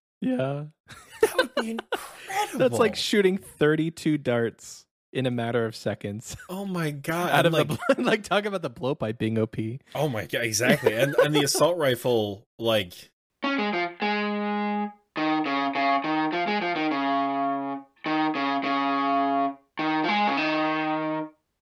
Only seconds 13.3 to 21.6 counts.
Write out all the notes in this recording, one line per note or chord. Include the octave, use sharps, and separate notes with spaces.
C#4
G#3
F3
G#3
D#3
C#3
C#3
D#3
F3
G#3
F3
D#3
C#3
D#3
C#3
C#3
D#3
F3
G#3
C#3
D#3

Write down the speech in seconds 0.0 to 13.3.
Yeah. That would be incredible. That's like shooting 32 darts in a matter of seconds oh my god! out of like, the like talk about the blowpipe being OP. Oh my god, exactly. And and the assault rifle, like